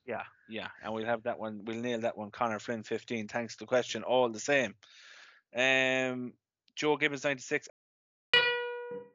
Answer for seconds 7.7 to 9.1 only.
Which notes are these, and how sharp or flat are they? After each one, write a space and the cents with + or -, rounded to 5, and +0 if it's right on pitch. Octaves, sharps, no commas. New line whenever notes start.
B4 -40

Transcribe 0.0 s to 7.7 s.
Yeah, yeah, and we'll have that one. We'll nail that one. Connor Flynn, fifteen. Thanks to the question. All the same. Um, Joe Gibbons, ninety-six.